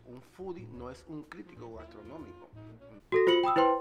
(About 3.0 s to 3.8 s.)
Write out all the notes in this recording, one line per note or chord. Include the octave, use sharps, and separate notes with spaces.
F#4 A4 A#6
F4 C5 B5 C#7 F#7
G5 B5 D#6 E6
E4 B4 C5 G5 C6